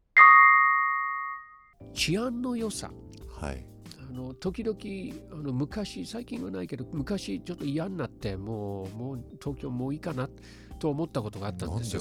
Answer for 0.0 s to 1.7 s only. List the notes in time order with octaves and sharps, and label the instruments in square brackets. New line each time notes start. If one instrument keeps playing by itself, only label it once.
[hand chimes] C#6 D#6 A#6 C7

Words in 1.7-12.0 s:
治安の良さ。はい。あの時々あの昔最近はないけど昔ちょっと嫌になってもうもう東京もういいかなと思ったことがあったん何ですよ。